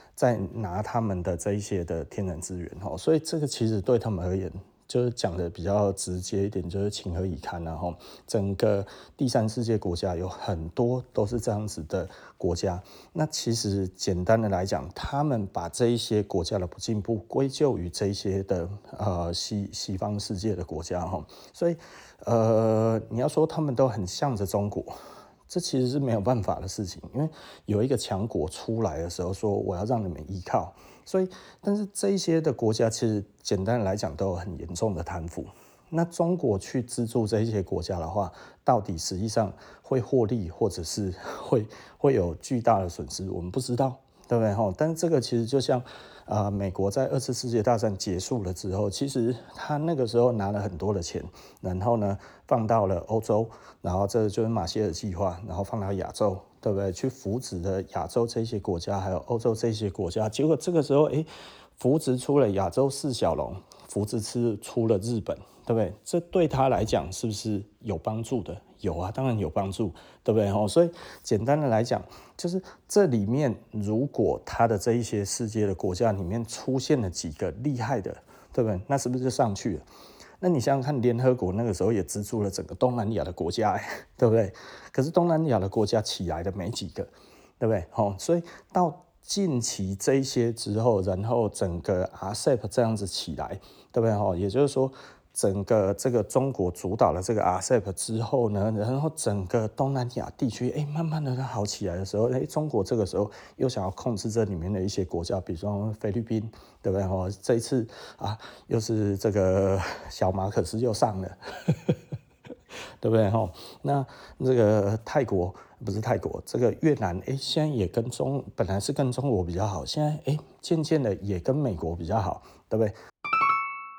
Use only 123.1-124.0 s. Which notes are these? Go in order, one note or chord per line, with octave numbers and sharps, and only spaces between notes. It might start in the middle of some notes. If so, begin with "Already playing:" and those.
D6
E6
C#6
E6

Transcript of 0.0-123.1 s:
在拿他们的这一些的天然资源哈，所以这个其实对他们而言。就是讲的比较直接一点，就是情何以堪，然后整个第三世界国家有很多都是这样子的国家。那其实简单的来讲，他们把这一些国家的不进步归咎于这些的呃西西方世界的国家哈。所以呃，你要说他们都很向着中国。这其实是没有办法的事情，因为有一个强国出来的时候说我要让你们依靠，所以但是这一些的国家其实简单来讲都有很严重的贪腐。那中国去资助这一些国家的话，到底实际上会获利，或者是会会有巨大的损失，我们不知道。对不对哈？但这个其实就像，啊、呃，美国在二次世界大战结束了之后，其实他那个时候拿了很多的钱，然后呢放到了欧洲，然后这就是马歇尔计划，然后放到亚洲，对不对？去扶植的亚洲这些国家，还有欧洲这些国家，结果这个时候，哎，扶植出了亚洲四小龙，扶植出出了日本，对不对？这对他来讲是不是有帮助的？有啊，当然有帮助，对不对？哦，所以简单的来讲，就是这里面如果他的这一些世界的国家里面出现了几个厉害的，对不对？那是不是就上去了？那你想想看，联合国那个时候也资助了整个东南亚的国家，对不对？可是东南亚的国家起来的没几个，对不对？哦，所以到近期这些之后，然后整个 RCEP 这样子起来，对不对？哦，也就是说。整个这个中国主导了这个 RCEP 之后呢，然后整个东南亚地区，哎，慢慢的它好起来的时候，哎，中国这个时候又想要控制这里面的一些国家，比如说菲律宾，对不对？哦，这一次啊，又是这个小马可斯又上了。对不对哈？那这个泰国不是泰国，这个越南哎，现在也跟中本来是跟中国比较好，现在哎渐渐的也跟美国比较好，对不对？